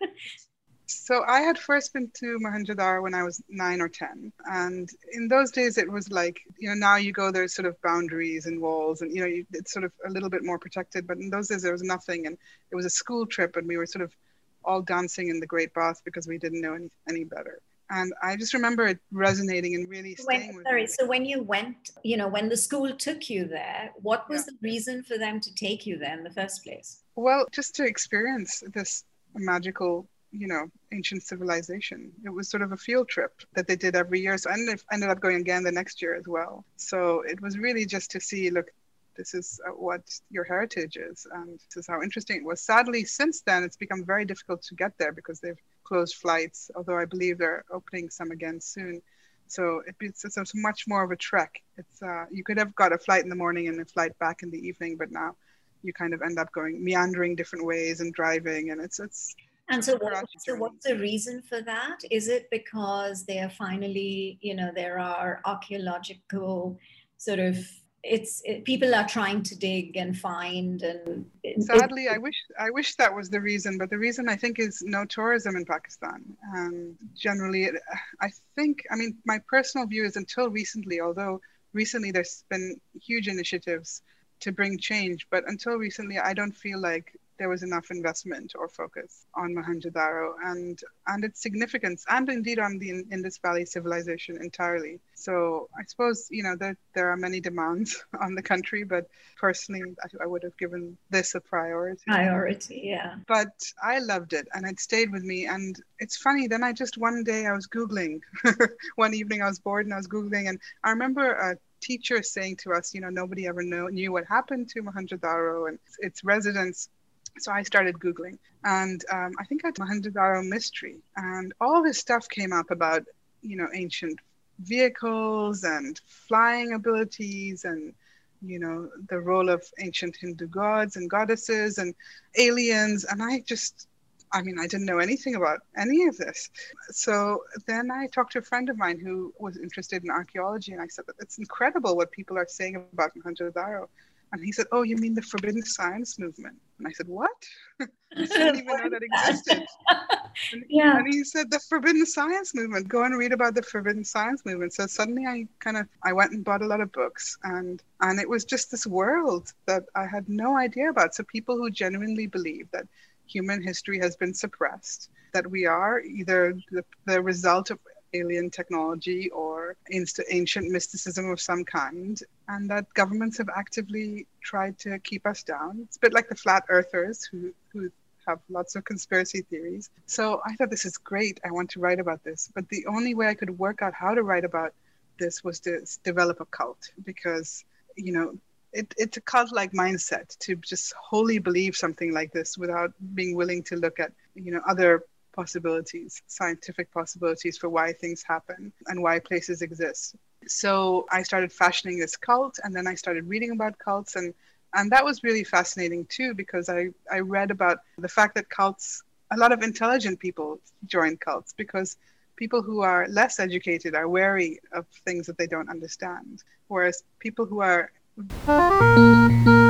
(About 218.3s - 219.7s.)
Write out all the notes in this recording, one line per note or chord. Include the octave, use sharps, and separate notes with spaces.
D4
F4
G4
A#2 A#4
A#3
A#3
A#2
A#3 A#4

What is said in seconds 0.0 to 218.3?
So I had first been to Mohenjo-Daro when I was nine or ten, and in those days it was like you know now you go there's sort of boundaries and walls and you know it's sort of a little bit more protected, but in those days there was nothing, and it was a school trip, and we were sort of all dancing in the Great Bath because we didn't know any any better. And I just remember it resonating and really staying when, with sorry, me. so when you went, you know, when the school took you there, what was Yeah. the reason for them to take you there in the first place? Well, just to experience this magical, you know, ancient civilization. It was sort of a field trip that they did every year. So I ended, ended up going again the next year as well. So it was really just to see, look, this is uh, what your heritage is, and this is how interesting it was. Sadly, since then, it's become very difficult to get there because they've closed flights, although I believe they're opening some again soon. So it's, it's, much more of a trek. It's uh, you could have got a flight in the morning and a flight back in the evening, but now you kind of end up going meandering different ways and driving, and it's it's And so, what, so what's the reason for that? Is it because they are finally, you know, there are archaeological sort of it's it, people are trying to dig and find and Sadly, I wish I wish that was the reason, but the reason I think is no tourism in Pakistan. Um, generally, it, I think I mean my personal view is until recently, although recently there's been huge initiatives to bring change, but until recently, I don't feel like there was enough investment or focus on Mohenjo-Daro and and its significance, and indeed on the Indus Valley civilization entirely. So I suppose you know there there are many demands on the country, but personally, I, I would have given this a priority. priority. Yeah. But I loved it, and it stayed with me. And it's funny. Then I just one day I was googling. one evening I was bored and I was googling, and I remember a teacher saying to us, you know, nobody ever know, knew what happened to Mohenjo-Daro and its residents. So I started Googling, and um, I think I Mohenjo-Daro mystery, and all this stuff came up about, you know, ancient vehicles and flying abilities and, you know, the role of ancient Hindu gods and goddesses and aliens. And I just, I mean, I didn't know anything about any of this. So then I talked to a friend of mine who was interested in archaeology, and I said, It's incredible what people are saying about Mohenjo-Daro. And he said, Oh, you mean the forbidden science movement? And I said, What? I didn't even know that existed. And, Yeah. and he said, The forbidden science movement. Go and read about the forbidden science movement. So suddenly I kind of I went and bought a lot of books and and it was just this world that I had no idea about. So people who genuinely believe that human history has been suppressed, that we are either the, the result of alien technology or inst- ancient mysticism of some kind, and that governments have actively tried to keep us down. It's a bit like the flat earthers who, who have lots of conspiracy theories. So I thought this is great. I want to write about this. But the only way I could work out how to write about this was to develop a cult because, you know, it, it's a cult like mindset to just wholly believe something like this without being willing to look at, you know, other possibilities, scientific possibilities for why things happen and why places exist. So I started fashioning this cult, and then I started reading about cults, and and that was really fascinating too because I I read about the fact that cults, a lot of intelligent people join cults because people who are less educated are wary of things that they don't understand, whereas people who are